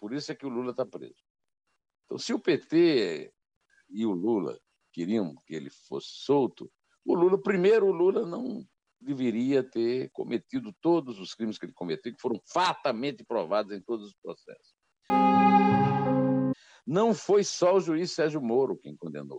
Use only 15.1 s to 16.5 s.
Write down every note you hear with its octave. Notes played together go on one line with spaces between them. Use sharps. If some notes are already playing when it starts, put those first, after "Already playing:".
Already playing: G3 C4 G#4
G3
C#3
C4